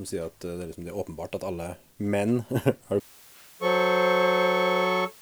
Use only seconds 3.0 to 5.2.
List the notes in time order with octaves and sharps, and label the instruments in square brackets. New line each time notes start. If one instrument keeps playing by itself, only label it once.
[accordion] F#3 A4 C#6 [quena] C5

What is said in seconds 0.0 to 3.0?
som sier at eh, det er, liksom, det er åpenbart at alle menn are